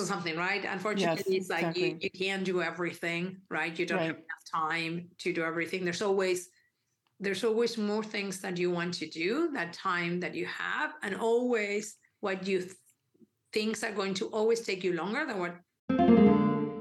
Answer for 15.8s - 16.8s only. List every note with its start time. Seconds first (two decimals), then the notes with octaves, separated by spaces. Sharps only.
15.89 C4
15.99 F4
16.08 A#3
16.17 G#3
16.26 D3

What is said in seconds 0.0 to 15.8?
on something, right? Unfortunately, yes, it's like exactly. you, you can't do everything, right? You don't right. have enough time to do everything. There's always there's always more things that you want to do, that time that you have, and always what you th- things are going to always take you longer than what